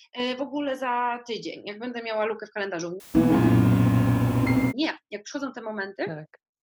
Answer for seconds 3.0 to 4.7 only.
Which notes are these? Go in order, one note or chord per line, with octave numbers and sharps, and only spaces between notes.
B1 E3 A#3 B3
F#2 A#2 C#3
C3 C7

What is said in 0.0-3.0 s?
y, w ogóle za tydzień, jak będę miała lukę w kalendarzu.